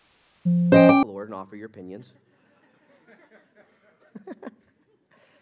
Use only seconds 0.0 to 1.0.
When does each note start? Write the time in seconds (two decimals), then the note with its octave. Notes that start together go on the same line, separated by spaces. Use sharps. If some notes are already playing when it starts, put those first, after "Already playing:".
0.45 F3
0.72 C#4 C5 D#5 G5
0.89 G5 D6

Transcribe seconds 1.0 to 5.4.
Lord and offer your opinions.